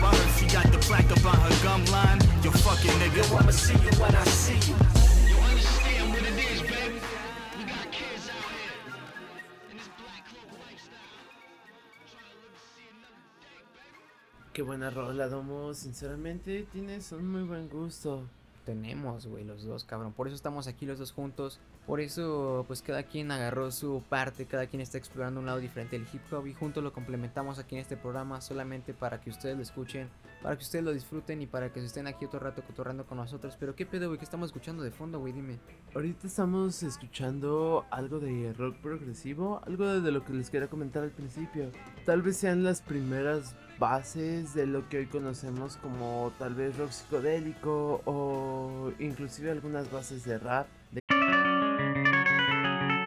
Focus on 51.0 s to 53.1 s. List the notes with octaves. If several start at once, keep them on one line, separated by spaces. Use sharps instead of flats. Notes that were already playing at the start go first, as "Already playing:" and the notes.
C#4 D5
E5
F#3 D5
C#4
G#3
C#3
C#3
D5
F#3 C#5
C#3 C#5
B4
C#3 A4
F#3 G#4
C#3
A4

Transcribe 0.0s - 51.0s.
I heard she got the plaque on her gum line. Yo, fucking nigga. Yo, I'ma see you when I see you. Qué buena rola, Domo. Sinceramente, tienes un muy buen gusto. Tenemos, güey, los dos, cabrón. Por eso estamos aquí los dos juntos. Por eso, pues cada quien agarró su parte, cada quien está explorando un lado diferente del hip hop y juntos lo complementamos aquí en este programa solamente para que ustedes lo escuchen, para que ustedes lo disfruten y para que se estén aquí otro rato cotorrando con nosotros. Pero qué pedo, güey, que estamos escuchando de fondo, güey, dime. Ahorita estamos escuchando algo de rock progresivo, algo de lo que les quería comentar al principio. Tal vez sean las primeras bases de lo que hoy conocemos como tal vez rock psicodélico o inclusive algunas bases de rap, de